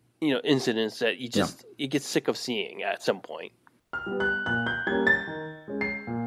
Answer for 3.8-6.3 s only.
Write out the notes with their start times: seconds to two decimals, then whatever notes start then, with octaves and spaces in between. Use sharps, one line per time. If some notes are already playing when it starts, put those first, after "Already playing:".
3.93 F6
4.06 G3 B3
4.20 F#6
4.46 A#2 F#6
4.66 G6
4.87 G3 A#3 C#4 G#6
5.07 A6
5.27 D#3
5.68 G#3 C#4
5.81 C7
6.07 A#2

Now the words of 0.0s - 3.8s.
you know, incidents that you just you get sick of seeing at some point.